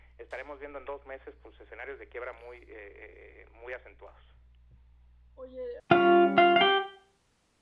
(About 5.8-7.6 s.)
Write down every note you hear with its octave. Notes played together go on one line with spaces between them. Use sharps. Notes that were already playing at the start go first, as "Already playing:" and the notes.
G3 C#4 F4 F5
F4 F5
F5
G4 G5